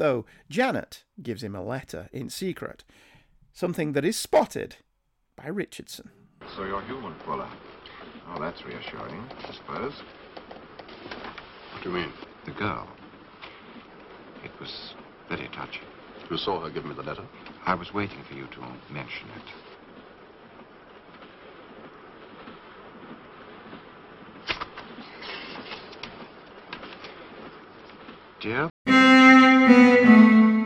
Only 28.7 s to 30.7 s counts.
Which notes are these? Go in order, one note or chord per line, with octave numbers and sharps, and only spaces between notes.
C4
B3
A3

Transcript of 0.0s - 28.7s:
though, Janet gives him a letter in secret, something that is spotted by Richardson. So you're human, Fuller. Oh, that's reassuring, I suppose. What do you mean? The girl. It was very touching. You saw her give me the letter? I was waiting for you to mention it. Dear